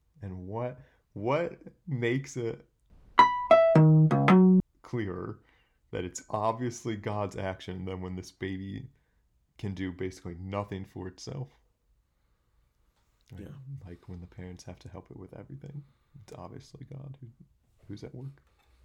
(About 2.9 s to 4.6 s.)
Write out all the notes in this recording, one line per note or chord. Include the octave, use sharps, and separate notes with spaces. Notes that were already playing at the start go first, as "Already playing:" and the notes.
B5
E5
D#3
C#2
F#3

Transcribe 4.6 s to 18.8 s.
clearer that it's obviously God's action than when this baby can do basically nothing for itself? Yeah. Like when the parents have to help it with everything. It's obviously God who, who's at work.